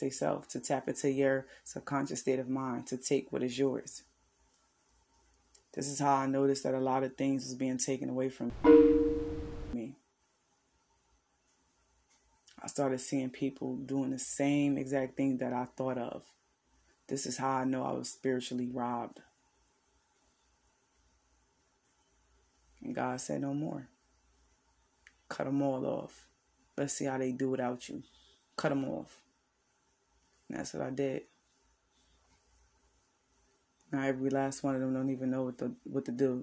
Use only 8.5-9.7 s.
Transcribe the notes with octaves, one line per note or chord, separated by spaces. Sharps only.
D4 D#4 A#4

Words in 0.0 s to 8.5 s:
themselves, to tap into your subconscious state of mind, to take what is yours. This is how I noticed that a lot of things was being taken away from